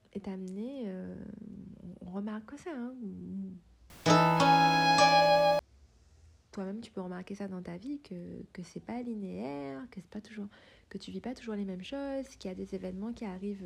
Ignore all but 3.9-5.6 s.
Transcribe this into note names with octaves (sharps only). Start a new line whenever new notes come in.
E3 D#4 A4
C#4 G#5
D5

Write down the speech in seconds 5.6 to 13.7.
toi-même tu peux remarquer ça dans ta vie que que c'est pas linéaire, que c'est pas toujours que tu vis pas toujours les mêmes choses, qu'il y a des événements qui arrivent